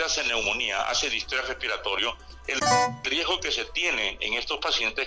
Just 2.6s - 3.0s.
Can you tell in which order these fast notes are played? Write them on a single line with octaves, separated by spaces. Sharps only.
D4 F#5 B4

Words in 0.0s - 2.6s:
hace neumonía, hace distrés respiratorio, el